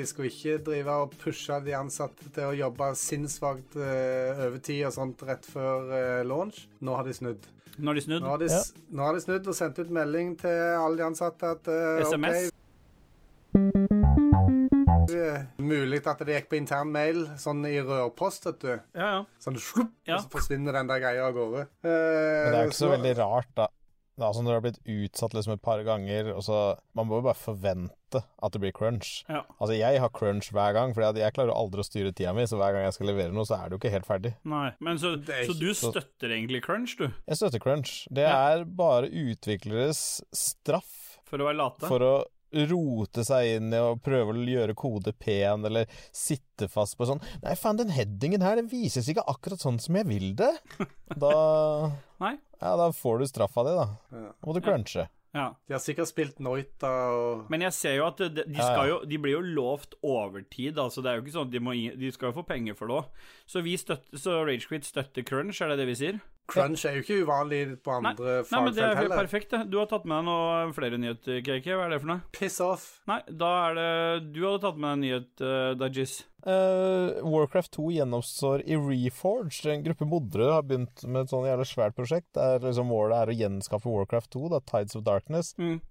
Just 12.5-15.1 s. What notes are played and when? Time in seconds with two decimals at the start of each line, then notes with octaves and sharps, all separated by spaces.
13.55 G3
13.75 G3
13.91 G#3
14.03 C#2
14.17 D4
14.32 F#2
14.48 C4
14.72 C#4
14.87 E2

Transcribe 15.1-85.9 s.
Okay, mulig at det gikk på intern mail, sånn i rørpost, vet du. Ja, ja. Sånn slupp, Ja. og så forsvinner den der greia av gårde. Uh, Men det er ikke ikke så veldig rart, da. Det er altså Når du har blitt utsatt liksom et par ganger, og så Man må jo bare forvente at det blir crunch. Ja. Altså, jeg har crunch hver gang, for jeg klarer aldri å styre tida mi, så hver gang jeg skal levere noe, så er det jo ikke helt ferdig. Nei. Men så, så du støtter egentlig crunch, du? Jeg støtter crunch. Det Ja. er bare utvikleres straff For å være late? for å rote seg inn i å prøve å gjøre kode pen, eller sitte fast på sånn Nei, faen, den headingen her, den vises ikke akkurat sånn som jeg vil det. Da Nei? Ja, da får du straffa di, da. Ja. Da må du crunche. Ja. De har sikkert spilt Noita og Men jeg ser jo at de, de, skal jo, de blir jo lovt overtid, altså det er jo ikke sånn at de, må, de skal jo få penger for det òg. Så, vi støtter- så Ragequit støtter crunch, er det det vi sier? Crunch er jo ikke uvanlig på andre Nei, heller. nei men det er fagfelt helt perfekt, det. Du har tatt med deg noe flere nyheter, KK. Hva er det for noe? Piss off. Nei, da er det Du hadde tatt med deg en nyhet, uh, Dajis. Uh, Warcraft 2 gjennomstår i Reforged. En gruppe modere har begynt med et sånn jævlig svært prosjekt. Der liksom målet er å gjenskaffe Warcraft 2, da, Tides of Darkness, Mm.